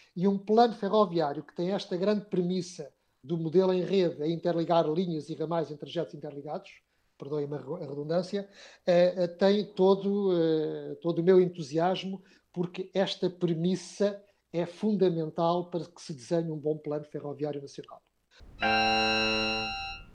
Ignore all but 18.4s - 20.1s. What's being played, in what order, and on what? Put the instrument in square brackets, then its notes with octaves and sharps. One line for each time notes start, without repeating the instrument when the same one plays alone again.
[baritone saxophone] A2 [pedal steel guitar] F5 G5 [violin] E6 F6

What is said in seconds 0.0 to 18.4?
E um plano ferroviário que tem esta grande premissa do modelo em rede a interligar linhas e ramais em trajetos interligados, perdoem-me a redundância, eh, eh, tem todo, todo o meu entusiasmo porque esta premissa é fundamental para que se desenhe um bom plano ferroviário nacional.